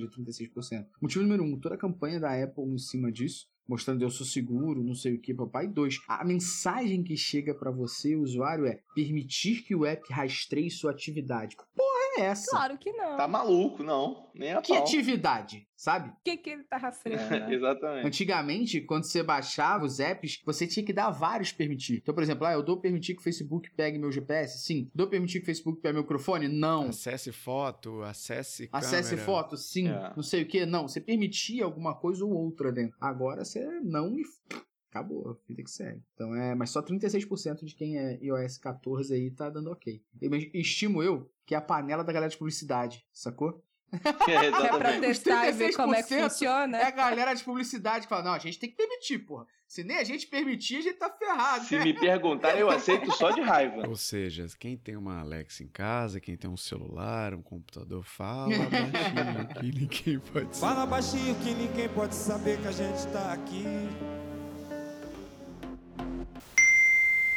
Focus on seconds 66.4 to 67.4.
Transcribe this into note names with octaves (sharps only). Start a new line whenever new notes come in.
C7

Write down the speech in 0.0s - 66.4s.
De 36%. Motivo número um, toda a campanha da Apple em cima disso mostrando eu sou seguro, não sei o que, papai. Dois, a mensagem que chega para você, usuário, é permitir que o app rastreie sua atividade. Porra é essa? Claro que não. Tá maluco, não. Nem a Que pau. atividade? Sabe? O que, que ele tá rastreando? Né? Exatamente. Antigamente, quando você baixava os apps, você tinha que dar vários permitir. Então, por exemplo, ah, eu dou permitir que o Facebook pegue meu GPS? Sim. Dou permitir que o Facebook pegue meu microfone? Não. Acesse foto, acesse Acesse câmera. foto? Sim. É. Não sei o que? Não. Você permitia alguma coisa ou outra dentro. Agora você não e acabou, vida que segue. Então é, mas só 36% de quem é iOS 14 aí tá dando ok. Eu estimo eu que é a panela da galera de publicidade, sacou? É, que é pra testar e ver como é que funciona. É a galera de publicidade que fala: não, a gente tem que permitir, porra. Se nem a gente permitir, a gente tá ferrado. Se me perguntarem, eu aceito só de raiva. Ou seja, quem tem uma Alexa em casa, quem tem um celular, um computador, fala baixinho que ninguém pode saber. Fala baixinho que ninguém pode saber que a gente tá aqui.